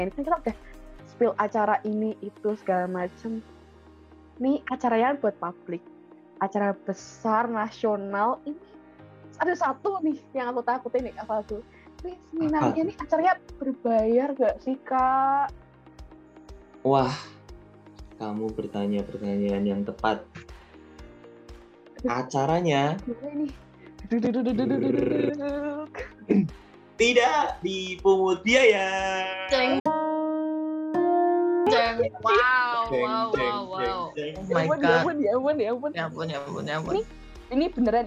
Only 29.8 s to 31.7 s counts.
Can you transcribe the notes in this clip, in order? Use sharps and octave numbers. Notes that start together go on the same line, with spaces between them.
D#4
F4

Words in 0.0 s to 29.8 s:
ini kan kita udah spill acara ini itu segala macem. Ini acaranya buat publik, acara besar nasional ini ada satu nih yang aku takutin nih apa tuh. Ini seminarnya nih acaranya berbayar gak sih kak? Wah, kamu bertanya pertanyaan yang tepat. Acaranya ini Tidak dipungut biaya. Jeng